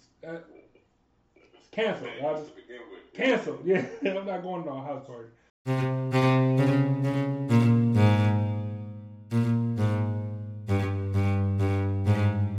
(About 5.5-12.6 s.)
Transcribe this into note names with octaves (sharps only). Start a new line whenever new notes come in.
C3
C3
C#3
C#3
A#2
G#2
A#2
G#2
G2
G2
G2
G#2